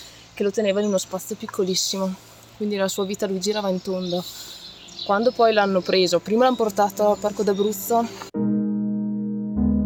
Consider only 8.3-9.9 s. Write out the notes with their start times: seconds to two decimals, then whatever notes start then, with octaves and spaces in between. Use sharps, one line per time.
8.34 B2 G#3 D#4 A#4
9.56 D2 D3 G#3 B3